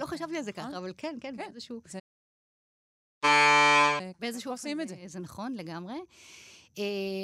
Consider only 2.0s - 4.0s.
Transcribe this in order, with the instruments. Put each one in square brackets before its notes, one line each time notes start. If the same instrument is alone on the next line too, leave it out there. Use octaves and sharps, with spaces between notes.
[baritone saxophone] D3